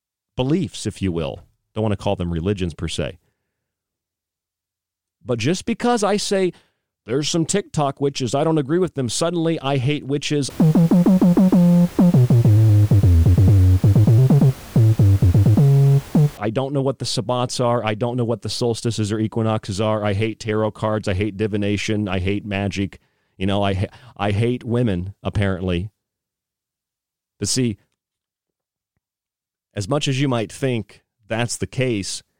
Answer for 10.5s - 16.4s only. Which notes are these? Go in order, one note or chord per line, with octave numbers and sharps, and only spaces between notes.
D#3
E3
F3
F#3
F3
F#3
F3
F3
B2
A#2
G#2
A2
G#2
G2
F2
E2
F2
F#2
G2
F#2
G2
G#2
A2
C3
C#3
C3
A2
G2
F2
G2
G#2
C#3
D3